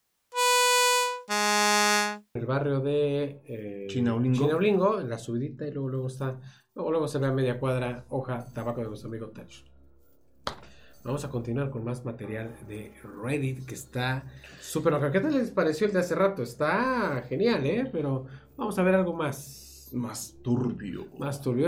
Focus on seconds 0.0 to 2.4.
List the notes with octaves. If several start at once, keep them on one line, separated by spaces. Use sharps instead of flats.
B4
G#3